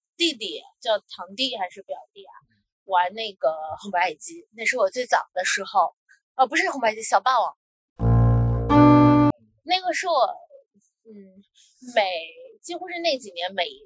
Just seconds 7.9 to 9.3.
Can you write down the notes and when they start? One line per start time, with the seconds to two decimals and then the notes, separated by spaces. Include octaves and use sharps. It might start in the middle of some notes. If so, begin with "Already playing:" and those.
8.00 A#1
8.70 B2 D4